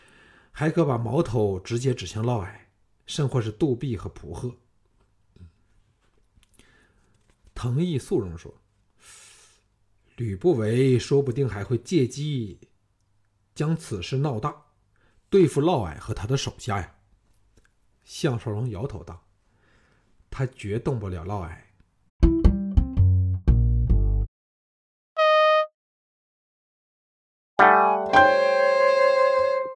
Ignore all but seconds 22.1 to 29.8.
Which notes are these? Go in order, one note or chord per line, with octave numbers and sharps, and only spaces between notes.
E4
G3
C4
F#2
A#1
G1
D#5
G3 A3 F#5 G#5
C5 C#5 G5 C6 G6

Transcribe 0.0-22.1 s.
还可把矛头直接指向嫪毐，甚或是杜弼和蒲贺。”藤毅肃容说：“吕不韦说不定还会借机将此事闹大，对付嫪毐和他的手下呀。”项少龙摇头道：“他绝动不了嫪毐。